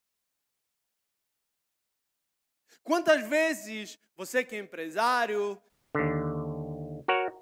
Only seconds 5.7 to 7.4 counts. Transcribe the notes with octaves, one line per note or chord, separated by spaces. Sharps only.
D#2 D3
F#4 A#4 C#5 F#5